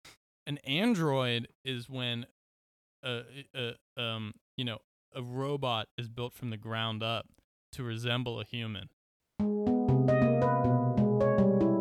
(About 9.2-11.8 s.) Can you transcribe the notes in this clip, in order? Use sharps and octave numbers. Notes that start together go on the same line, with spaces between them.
G#3
B3
C3
D#5
A#3
B4
B2
G#3
C#5
G3
E4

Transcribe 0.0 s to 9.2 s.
An android is when a, a um, you know, a robot is built from the ground up to resemble a human,